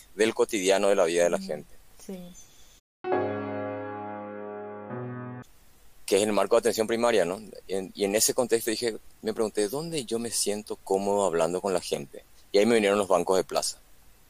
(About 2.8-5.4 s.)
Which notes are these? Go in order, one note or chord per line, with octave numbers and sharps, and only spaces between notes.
F#4
G#2 G#3 C#4 G#4
B2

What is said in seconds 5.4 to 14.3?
Que es el marco de atención primaria, ¿no? y en ese contexto dije, me pregunté, ¿dónde yo me siento cómodo hablando con la gente? Y ahí me vinieron los bancos de plaza.